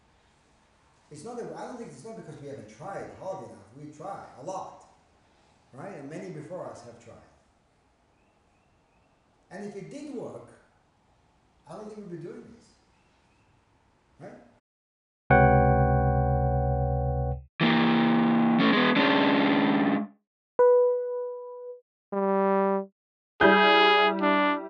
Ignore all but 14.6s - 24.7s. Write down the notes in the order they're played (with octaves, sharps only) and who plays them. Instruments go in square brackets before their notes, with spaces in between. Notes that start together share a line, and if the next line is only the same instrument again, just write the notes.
[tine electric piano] C#2 C3 B4 C#5 F#5 G5
[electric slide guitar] E3 A#3
A3 C#4
G#3 B3
G#3 C#4 D4
[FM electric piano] B4
[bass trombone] G3
[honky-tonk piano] G3 E4 G6 [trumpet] G#4
[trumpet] D4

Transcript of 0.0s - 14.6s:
It's not that, I don't think it's not because we haven't tried hard enough. We try a lot right? And many before us have tried. And if it did work, I don't think we'd be doing this. Right?